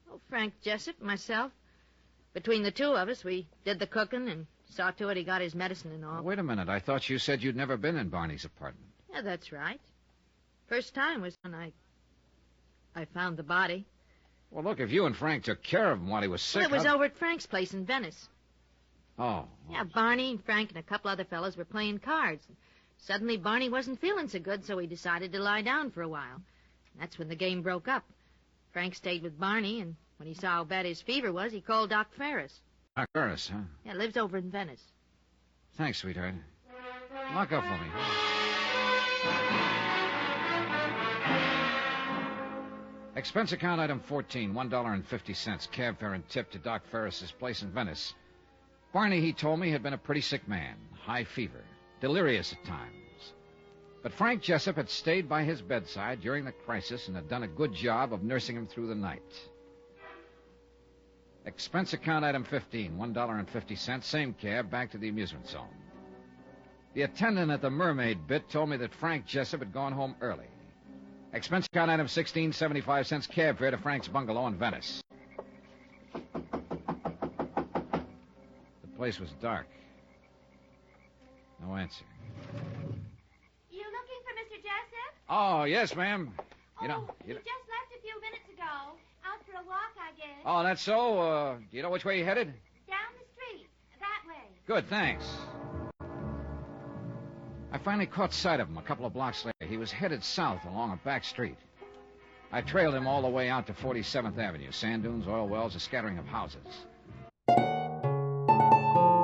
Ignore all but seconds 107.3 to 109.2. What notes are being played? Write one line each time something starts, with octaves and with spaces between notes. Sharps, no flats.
F5
D#2 F#5
C#3
A2 A5
F#5
A5
F3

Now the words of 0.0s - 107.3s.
Oh, Frank Jessup, myself. Between the two of us, we did the cooking and saw to it he got his medicine and all. Wait a minute. I thought you said you'd never been in Barney's apartment. Yeah, that's right. First time was when I. I found the body. Well, look, if you and Frank took care of him while he was sick. Well, it was how- over at Frank's place in Venice. Oh. Yeah, Barney and Frank and a couple other fellows were playing cards. Suddenly, Barney wasn't feeling so good, so he decided to lie down for a while. That's when the game broke up. Frank stayed with Barney, and when he saw how bad his fever was, he called Doc Ferris. Doc Ferris, huh? Yeah, lives over in Venice. Thanks, sweetheart. Lock up for me. Expense account item 14, $1.50, cab fare and tip to Doc Ferris's place in Venice. Barney, he told me, had been a pretty sick man, high fever, delirious at times. But Frank Jessup had stayed by his bedside during the crisis and had done a good job of nursing him through the night. Expense account item 15, $1.50, same cab, back to the amusement zone. The attendant at the mermaid bit told me that Frank Jessup had gone home early. Expense account item 16, 75 cents cab fare to Frank's bungalow in Venice. The place was dark. No answer. You looking for Mr. Jessup? Oh, yes, ma'am. You know, oh, you he know. just left a few minutes ago. Out for a walk, I guess. Oh, that's so? Uh, do you know which way you headed? Down the street. That way. Good, thanks. I finally caught sight of him a couple of blocks later. He was headed south along a back street. I trailed him all the way out to 47th Avenue. Sand dunes, oil wells, a scattering of houses.